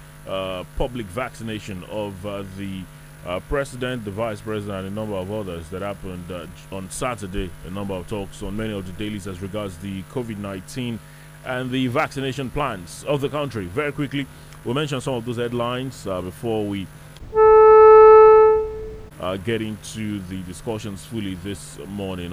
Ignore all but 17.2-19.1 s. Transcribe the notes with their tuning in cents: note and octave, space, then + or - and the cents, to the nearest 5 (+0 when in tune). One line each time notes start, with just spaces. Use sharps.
A4 -20